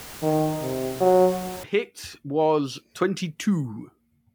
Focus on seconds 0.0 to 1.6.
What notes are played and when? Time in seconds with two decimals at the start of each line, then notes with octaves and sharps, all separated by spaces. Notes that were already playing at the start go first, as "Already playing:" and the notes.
0.23 D#3
0.61 C3
1.00 F#3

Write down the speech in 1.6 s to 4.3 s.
hit was 22.